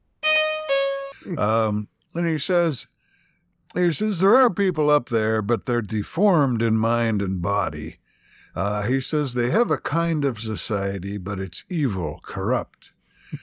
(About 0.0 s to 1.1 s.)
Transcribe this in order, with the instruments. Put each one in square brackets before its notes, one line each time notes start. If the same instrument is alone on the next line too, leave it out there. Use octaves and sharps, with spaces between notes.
[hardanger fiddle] D#5
C#5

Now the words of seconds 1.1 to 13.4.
um, and he says, he says, there are people up there, but they're deformed in mind and body. Uh, he says they have a kind of society, but it's evil, corrupt.